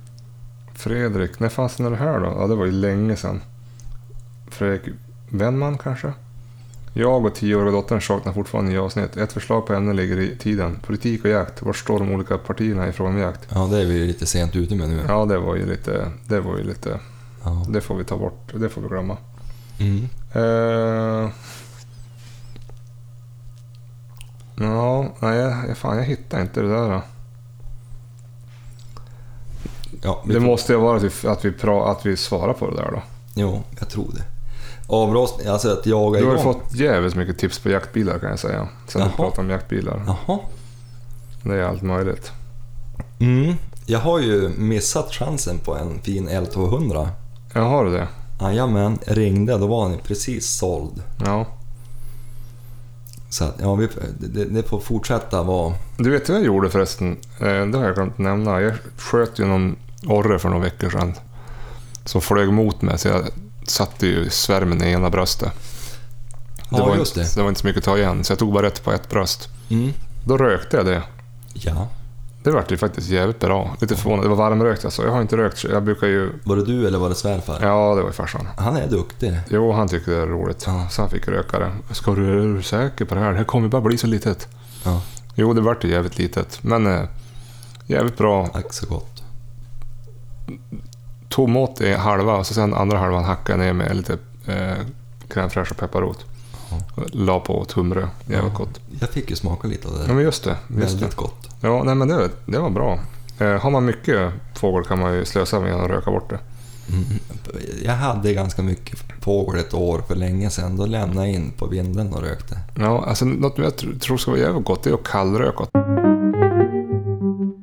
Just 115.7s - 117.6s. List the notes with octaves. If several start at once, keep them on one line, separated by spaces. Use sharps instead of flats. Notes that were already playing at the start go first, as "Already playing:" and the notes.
G#2 C#4
F4
G3 D#4
G#2 G#4
G4
F4
A#3 G4
G#2
G3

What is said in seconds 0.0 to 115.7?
Fredrik, när fanns det här då? Ja, det var ju länge sedan. Fredrik Wennman kanske? Jag och tioåriga dottern saknar fortfarande nya avsnitt. Ett förslag på ämne ligger i tiden. Politik och jakt. Var står de olika partierna i frågan om jakt? Ja, det är vi lite sent ute med nu. Ja, det var ju lite... Det var ju lite... Ja. Det får vi ta bort. Det får vi glömma. Mm. Uh, ja, nej, fan jag hittar inte det där. Då. Ja, Det måste ju vara att vi, att, vi pra, att vi svarar på det där då. Jo, jag tror det. Avrostning, alltså att jaga Du har igång. fått jävligt mycket tips på jaktbilar kan jag säga. Sen Jaha. du pratade om jaktbilar. Jaha. Det är allt möjligt. Mm. Jag har ju missat chansen på en fin L200. Ja, har du det? Jajamän, ringde, då var han precis såld. Ja. Så att, ja, vi, det, det får fortsätta vara... Du vet vad jag gjorde förresten? Eh, Det har jag glömt nämna. Jag sköt ju någon orre för några veckor sedan. Som flög mot mig, så jag satte ju svärmen i ena bröstet. Ja, var just inte, det. det var inte så mycket att ta igen, så jag tog bara rätt på ett bröst. Mm. Då rökte jag det. Ja. Det vart ju faktiskt jävligt bra. Lite förvånad. Det var varmrökt alltså. Jag har inte rökt. Jag brukar ju... Var det du eller var det svärfar? Ja, det var ju farsan. Han är duktig. Jo, han tyckte det är roligt. Ja. Så han fick röka det. Ska du, är du säker på det här? Det här kommer ju bara bli så litet. Ja, Jo, det vart ju jävligt litet. Men eh, jävligt bra. tack så gott. Tog åt i halva och så sen andra halvan hackade jag ner med lite eh, crème fraîche och pepparrot. Ja. La på tunnbröd. Jävligt gott. Jag fick ju smaka lite av det. Ja, men just det. Just det. Väldigt gott. Ja, nej men det, det var bra. Eh, har man mycket fågel kan man ju slösa med att röka bort det. Mm. Jag hade ganska mycket fågel ett år för länge sedan. Då lämnade jag in på vinden och rökte. Ja, alltså något jag tr- tror ska vara jävligt gott det är att kallröka och